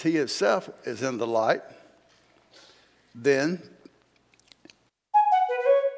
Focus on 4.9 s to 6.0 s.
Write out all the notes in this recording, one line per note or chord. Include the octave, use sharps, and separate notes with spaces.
G#5
F#5
B4
B4
C#5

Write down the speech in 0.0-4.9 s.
he himself is in the light, then